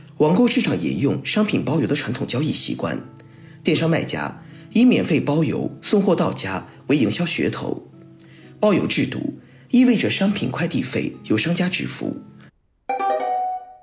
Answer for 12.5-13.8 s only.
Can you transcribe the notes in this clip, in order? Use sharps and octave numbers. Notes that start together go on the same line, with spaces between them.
G5
G4
D#5
F#5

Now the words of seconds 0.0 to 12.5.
网购市场沿用商品包邮的传统交易习惯，电商卖家以免费包邮、送货到家为营销噱头。包邮制度意味着商品快递费由商家支付，